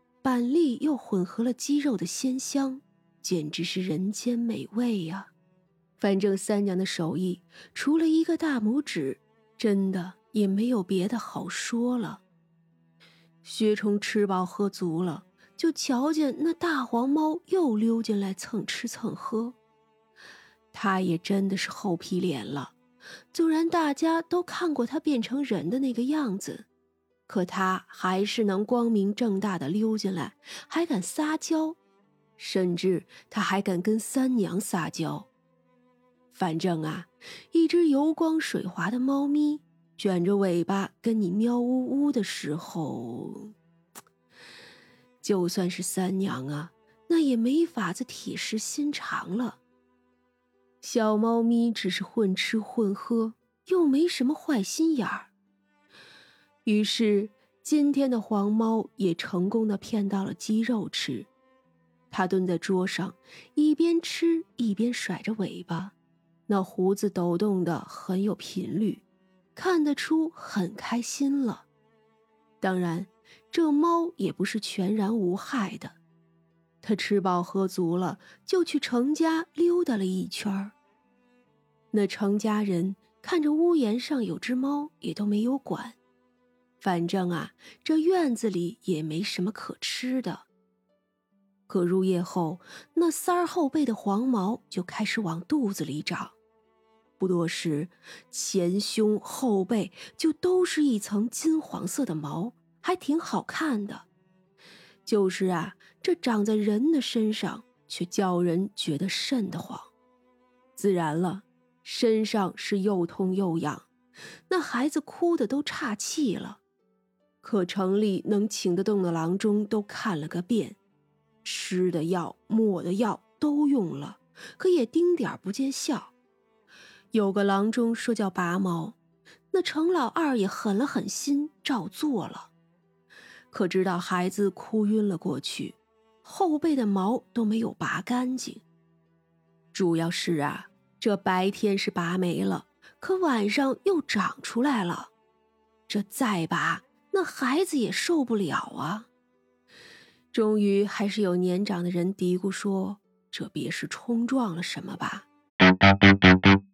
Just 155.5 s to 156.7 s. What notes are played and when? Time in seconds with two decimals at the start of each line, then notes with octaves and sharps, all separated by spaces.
155.61 F#2
155.83 G2
156.03 G2
156.24 F#2
156.45 G2